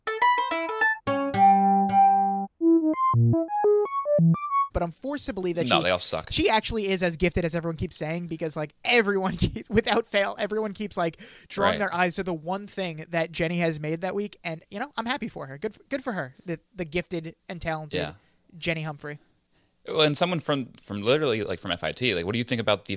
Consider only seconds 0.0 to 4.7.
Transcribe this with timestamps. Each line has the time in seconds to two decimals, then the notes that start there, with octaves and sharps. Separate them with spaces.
0.07 A4
0.22 B5
0.38 C5
0.51 E4
0.69 A4
0.81 A5
1.07 C#4
1.34 G3
1.89 G3
2.60 E4
2.81 D#4
2.94 C6
3.14 A#2
3.33 E4
3.48 G#5
3.64 G#4
3.85 C#6
4.05 D5
4.19 E3
4.34 D6
4.50 C#6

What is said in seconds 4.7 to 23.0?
But I'm forced to believe that No, she, they all suck. She actually is as gifted as everyone keeps saying because like everyone, keep, without fail, everyone keeps like drawing Right. their eyes to the one thing that Jenny has made that week, and you know I'm happy for her. Good, for, good for her. The the gifted and talented Yeah. Jenny Humphrey. And someone from from literally like from FIT, like, what do you think about the